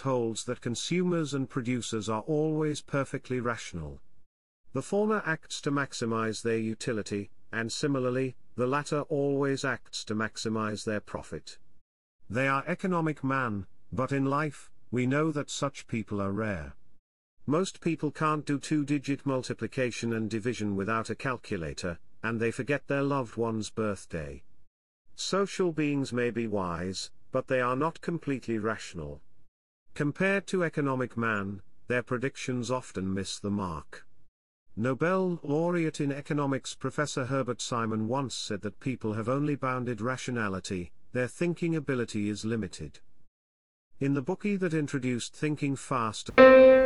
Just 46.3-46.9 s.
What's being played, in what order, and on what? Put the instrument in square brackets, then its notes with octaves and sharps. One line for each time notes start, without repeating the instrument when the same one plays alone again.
[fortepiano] C4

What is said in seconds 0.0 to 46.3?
holds that consumers and producers are always perfectly rational. The former acts to maximize their utility, and similarly, the latter always acts to maximize their profit. They are economic man, but in life, we know that such people are rare. Most people can't do two-digit multiplication and division without a calculator, and they forget their loved one's birthday. Social beings may be wise, but they are not completely rational. Compared to economic man, their predictions often miss the mark. Nobel laureate in economics Professor Herbert Simon once said that people have only bounded rationality, their thinking ability is limited. In the Bookey that introduced Thinking Fast